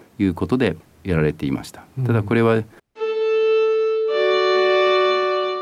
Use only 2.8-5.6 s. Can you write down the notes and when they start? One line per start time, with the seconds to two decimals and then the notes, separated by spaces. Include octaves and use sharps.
2.97 A4
4.10 F#4 D5